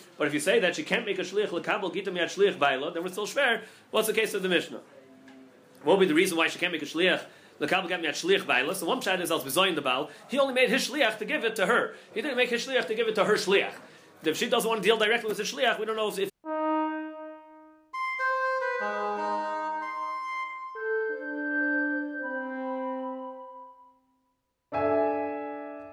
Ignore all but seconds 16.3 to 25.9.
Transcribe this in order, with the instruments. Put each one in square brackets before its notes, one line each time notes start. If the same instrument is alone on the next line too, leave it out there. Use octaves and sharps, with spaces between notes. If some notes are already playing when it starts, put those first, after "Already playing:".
[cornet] D#4
[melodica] C6
C5
B4
G#3
D#4
C6
[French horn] A4 [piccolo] G6
[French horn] D4 [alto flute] C5
[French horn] C4 [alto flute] B5
[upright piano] D4 A4 E5 G#5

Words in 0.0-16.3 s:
But if you say that she can't make a shlich lekabel gitam yat shlich baila, then we're still shver. What's the case of the Mishnah? What would be the reason why she can't make a shliach? The Kabbal Lekabel gitam yat shlich baila. So one pshat is als bezoin the Baal. He only made his shliach to give it to her. He didn't make his shliach to give it to her shliach if she doesn't want to deal directly with the shliach, we don't know if, if